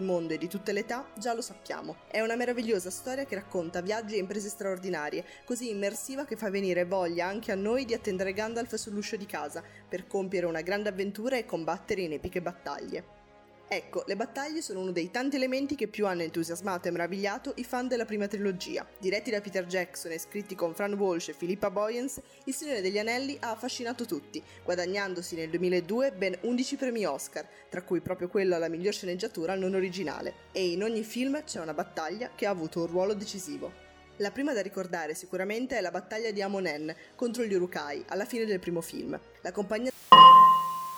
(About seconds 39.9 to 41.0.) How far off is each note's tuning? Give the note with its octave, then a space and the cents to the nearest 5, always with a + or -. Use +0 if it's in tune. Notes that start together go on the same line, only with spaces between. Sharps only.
C6 -5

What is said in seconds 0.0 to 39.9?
il mondo e di tutte le età, già lo sappiamo. È una meravigliosa storia che racconta viaggi e imprese straordinarie, così immersiva che fa venire voglia anche a noi di attendere Gandalf sull'uscio di casa, per compiere una grande avventura e combattere in epiche battaglie. Ecco, le battaglie sono uno dei tanti elementi che più hanno entusiasmato e meravigliato i fan della prima trilogia. Diretti da Peter Jackson e scritti con Fran Walsh e Philippa Boyens, Il Signore degli Anelli ha affascinato tutti, guadagnandosi nel 2002 ben 11 premi Oscar, tra cui proprio quello alla miglior sceneggiatura non originale. E in ogni film c'è una battaglia che ha avuto un ruolo decisivo. La prima da ricordare sicuramente è la battaglia di Amonen contro gli Urukai alla fine del primo film. La Compagnia